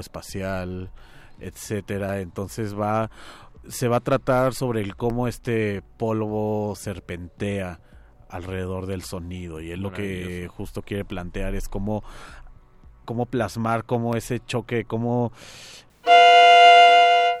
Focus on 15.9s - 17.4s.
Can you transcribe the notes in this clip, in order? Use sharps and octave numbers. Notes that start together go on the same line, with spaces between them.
B4 F5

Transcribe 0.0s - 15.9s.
espacial, etcétera. Entonces va, se va a tratar sobre el cómo este polvo serpentea alrededor del sonido y él lo que justo quiere plantear es cómo cómo plasmar cómo ese choque cómo